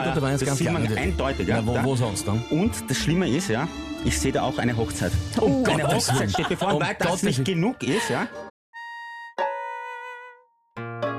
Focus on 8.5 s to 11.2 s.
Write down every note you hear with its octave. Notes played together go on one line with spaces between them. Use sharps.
A#5
B4 C#5 D5 A5 A#5
A#2
C#4 G#4 D5 E5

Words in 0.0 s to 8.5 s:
Bruder, ja. da war jetzt Das ganz sieht klar. man natürlich. eindeutig, ja. Ja, wo, wo sonst dann? Und das Schlimme ist, ja, ich sehe da auch eine Hochzeit. Oh, eine Gottes Willen. Hochzeit steht bevor, und weil das Gottes nicht genug ist, ja,